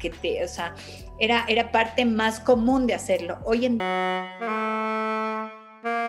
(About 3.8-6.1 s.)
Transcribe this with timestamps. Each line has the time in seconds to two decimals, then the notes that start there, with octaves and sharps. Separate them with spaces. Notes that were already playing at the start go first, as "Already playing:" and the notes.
Already playing: F#3
4.41 A#3
4.48 A3
5.85 A#3